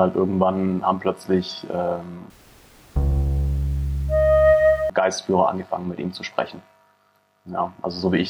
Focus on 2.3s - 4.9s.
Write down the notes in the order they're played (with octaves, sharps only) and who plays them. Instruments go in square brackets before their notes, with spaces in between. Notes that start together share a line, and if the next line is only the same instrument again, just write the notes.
[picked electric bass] C#2
[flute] D#5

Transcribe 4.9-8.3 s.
Geistführer angefangen, mit ihm zu sprechen. Ja, also so wie ich